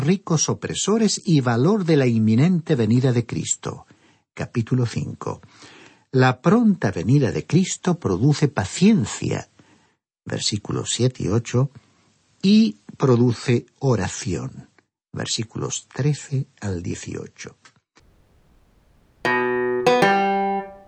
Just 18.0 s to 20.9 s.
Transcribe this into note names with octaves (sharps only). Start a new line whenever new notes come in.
B2
B3
G3